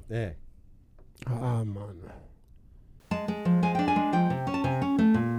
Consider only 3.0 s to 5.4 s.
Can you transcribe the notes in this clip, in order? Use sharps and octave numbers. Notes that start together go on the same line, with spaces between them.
G#3 A5
G#3
F3
G#3 G#5
D4 G5
G#5
G#3
F3 G5
C3
C#4
A5
C3 G#5
C#4
A3
A#2